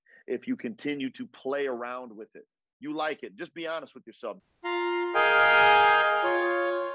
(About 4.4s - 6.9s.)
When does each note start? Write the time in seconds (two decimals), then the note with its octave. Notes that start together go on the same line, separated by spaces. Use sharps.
4.64 F4 F5 A#5
5.15 G#4 A#4 D#5 F5 G5 G#5
6.24 F4 C#5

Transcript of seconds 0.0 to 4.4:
if you continue to play around with it. You like it. Just be honest with yourself.